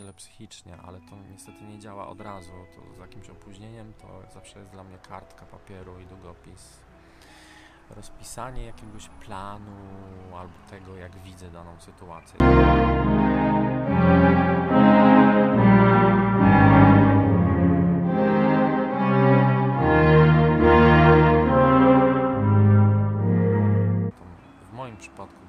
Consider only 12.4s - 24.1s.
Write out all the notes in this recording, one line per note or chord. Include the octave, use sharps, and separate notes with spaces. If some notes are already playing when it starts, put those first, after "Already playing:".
Already playing: C2 C3 D#3 A#3 F4
C3 D#3 G#3 D#4
F2 C3 G3 C#4 G4
C#3 G#3 C4 D#4
A#1 A#2 G3
G#1 G2 D#3 G3 C#4
F2 C#3 F3
D#3 G#3 C4 G4 C5
C3 G3 C#4
D#2 D#3 A#3 F4
D#2 D#3 A#3 F4
C#3 G3 C4
G#1 G#2 G3
G#2 F3 A#3